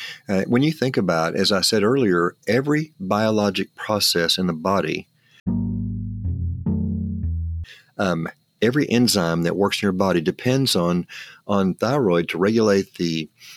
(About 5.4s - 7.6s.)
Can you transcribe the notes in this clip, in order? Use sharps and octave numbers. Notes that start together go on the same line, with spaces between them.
G#1 F#3 A#3
E1 F2
F2 D#3 F#3 A3
E2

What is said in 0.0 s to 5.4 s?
Uh, when you think about, as I said earlier, every biologic process in the body,